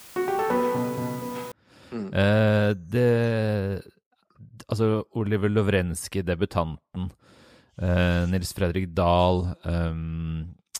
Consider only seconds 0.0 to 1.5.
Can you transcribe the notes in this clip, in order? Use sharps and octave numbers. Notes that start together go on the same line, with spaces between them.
F#4
G4
A4
F#3 B3 B4
B2
B2
B3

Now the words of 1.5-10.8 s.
Mm. Uh, det Altså, Oliver Lovrenskij, debutanten, uh, Nils Fredrik Dahl um,